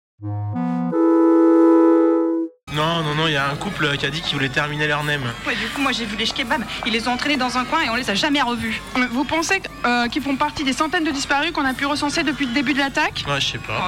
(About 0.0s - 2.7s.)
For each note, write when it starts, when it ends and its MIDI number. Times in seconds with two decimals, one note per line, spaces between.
0.21 0.52 44
0.54 0.89 53
0.54 0.89 59
0.92 2.44 64
0.92 2.51 68
0.92 2.51 69
0.92 2.51 71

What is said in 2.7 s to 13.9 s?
Non, non, non, il y a un couple qui a dit qu'il voulait terminer leur nem. Ouais, du coup, moi j'ai vu les kebabs. Ils les ont entraînés dans un coin et on les a jamais revus. Vous pensez euh, qu'ils font partie des centaines de disparus qu'on a pu recenser depuis le début de l'attaque? Ouais, je sais pas.